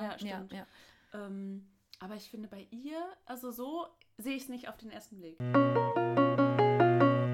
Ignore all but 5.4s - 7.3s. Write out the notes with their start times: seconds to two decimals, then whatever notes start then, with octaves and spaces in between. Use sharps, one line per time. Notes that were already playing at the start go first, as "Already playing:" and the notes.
Already playing: B2
5.54 C#4
5.75 A#4
5.96 B2 F4
6.17 C#4
6.38 C#4
6.59 G#4
6.80 F4
7.00 C#4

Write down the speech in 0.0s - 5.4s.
Ja, stimmt. Ähm, aber ich finde bei ihr, also so sehe ich es nicht auf den ersten Blick.